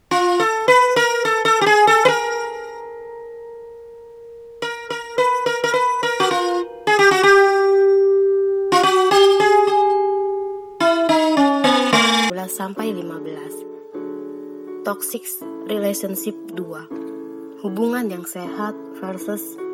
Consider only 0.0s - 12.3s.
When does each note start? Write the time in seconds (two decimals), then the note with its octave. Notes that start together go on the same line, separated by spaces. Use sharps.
0.11 F4
0.40 A4
0.68 B4
0.96 A#4
1.25 A4
1.45 A4
1.61 G4
1.66 G#4
1.87 A4
2.05 B4
2.08 A#4
4.62 A#4
4.90 A#4
5.18 B4
5.46 A#4
5.64 A#4
5.74 B4
6.03 A#4
6.20 F#4
6.31 F4
6.87 G#4
6.99 G4
7.11 F#4
7.23 G4
8.72 F4
8.83 F#4
9.11 G4
9.40 G#4
9.67 G4
10.80 E4
11.09 D#4
11.37 C#4
11.64 B3
11.93 A3